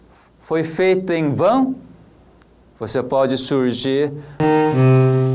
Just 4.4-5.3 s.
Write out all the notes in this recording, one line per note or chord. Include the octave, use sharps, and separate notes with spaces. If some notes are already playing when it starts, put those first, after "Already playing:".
Already playing: D#3
C3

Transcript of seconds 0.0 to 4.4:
foi feito em vão? Você pode surgir,